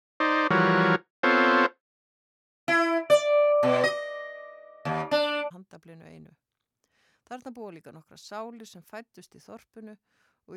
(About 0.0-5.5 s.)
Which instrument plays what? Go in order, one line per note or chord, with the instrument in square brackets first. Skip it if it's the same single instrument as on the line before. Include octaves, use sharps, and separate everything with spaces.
[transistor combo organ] D#4 C5 D5
E3 F3 G3 F#4 A#4 C#5
B3 C4 F4 A4 C5 C#5
[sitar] E4
D5
B2
D#5
D#2
D4